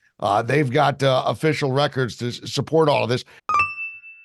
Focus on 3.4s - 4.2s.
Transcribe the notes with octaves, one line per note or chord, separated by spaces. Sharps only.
D#6
D6
E7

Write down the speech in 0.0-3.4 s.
Uh, they've got uh, official records to support all of this.